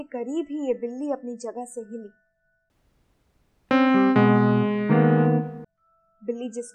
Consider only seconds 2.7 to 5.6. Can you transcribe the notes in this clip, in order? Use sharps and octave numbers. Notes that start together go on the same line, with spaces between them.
C4 C#4
G3
B2 G#3
D#3 A#3 B3